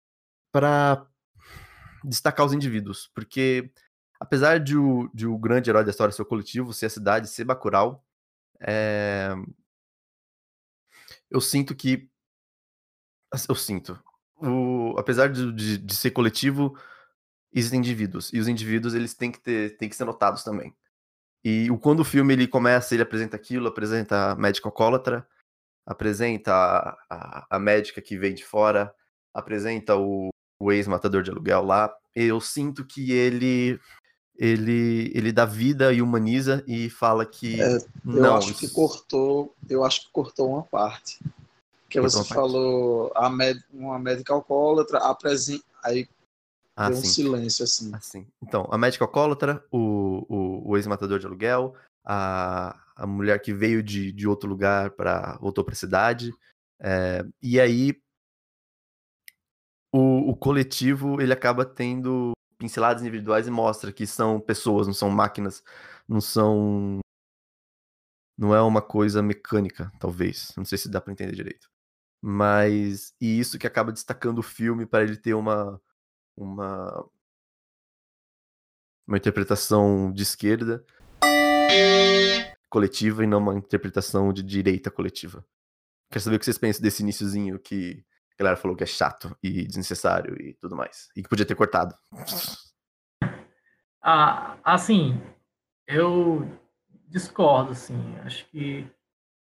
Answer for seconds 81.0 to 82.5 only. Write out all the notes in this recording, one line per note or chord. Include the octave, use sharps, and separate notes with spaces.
D4 D5 F#5 D6 B6
F#3 A#3 G4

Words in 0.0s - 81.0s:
para destacar os indivíduos. Porque, apesar de o, de o grande herói da história ser o coletivo, ser a cidade, ser Bacurau, é, eu sinto que. Eu sinto. O, apesar de, de, de, ser coletivo, existem indivíduos. E os indivíduos eles têm que, ter, têm que ser notados também. E quando o filme ele começa, ele apresenta aquilo, apresenta a médica alcoólatra, apresenta a, a, a médica que vem de fora, apresenta o, o ex-matador de aluguel lá. Eu sinto que ele ele ele dá vida e humaniza e fala que é, eu não, acho que cortou, eu acho que cortou uma parte. Que você falou a med, uma médica alcoólatra apresenta aí ah, Deu um silêncio assim. assim. Então, a médica alcoólatra, o, o, o ex-matador de aluguel, a, a mulher que veio de, de outro lugar para voltou para a cidade. É, e aí o, o coletivo ele acaba tendo pinceladas individuais e mostra que são pessoas, não são máquinas, não são não é uma coisa mecânica, talvez. Não sei se dá para entender direito. Mas e isso que acaba destacando o filme para ele ter uma uma uma interpretação de esquerda